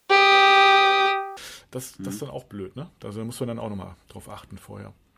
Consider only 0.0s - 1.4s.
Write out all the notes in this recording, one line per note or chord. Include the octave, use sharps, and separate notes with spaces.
G4 D#6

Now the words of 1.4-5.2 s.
Das, mhm. das ist dann auch blöd, ne? Also da muss man dann auch nochmal drauf achten vorher.